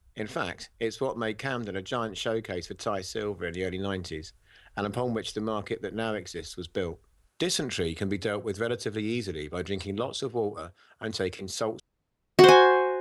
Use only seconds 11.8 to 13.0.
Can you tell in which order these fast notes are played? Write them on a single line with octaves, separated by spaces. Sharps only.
F#4 C5 G#5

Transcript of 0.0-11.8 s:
In fact, it's what made Camden a giant showcase for Thai silver in the early 90s, and upon which the market that now exists was built. Dysentery can be dealt with relatively easily by drinking lots of water and taking salt